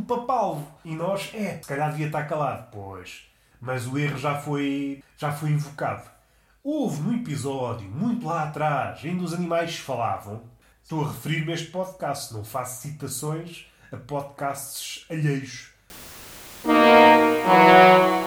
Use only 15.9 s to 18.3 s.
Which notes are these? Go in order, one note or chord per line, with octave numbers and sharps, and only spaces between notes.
B2 A#3 D#4
E3 F#3